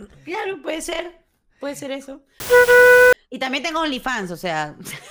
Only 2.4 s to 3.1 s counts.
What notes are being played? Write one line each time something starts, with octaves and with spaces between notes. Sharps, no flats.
B4
B4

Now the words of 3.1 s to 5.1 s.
Y también tengo OnlyFans, o sea,